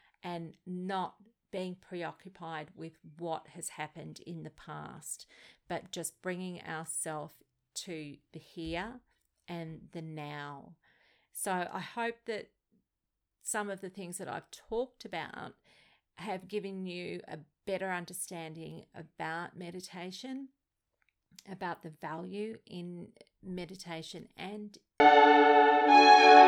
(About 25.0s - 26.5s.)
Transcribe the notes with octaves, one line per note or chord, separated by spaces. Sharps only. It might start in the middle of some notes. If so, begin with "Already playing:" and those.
Already playing: D4 A4 F#5
D4 F#4 A4 G#5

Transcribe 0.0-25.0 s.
and not being preoccupied with what has happened in the past, but just bringing ourselves to the here and the now. So I hope that some of the things that I've talked about have given you a better understanding about meditation, about the value in meditation and